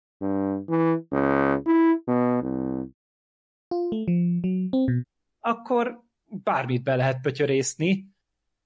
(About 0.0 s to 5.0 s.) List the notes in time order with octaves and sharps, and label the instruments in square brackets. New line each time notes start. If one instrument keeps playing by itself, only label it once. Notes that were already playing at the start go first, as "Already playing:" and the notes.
[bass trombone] G2
E3
C#2
E4
B2
C2
[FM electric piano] F4
A3
F3
F#3
C4
B2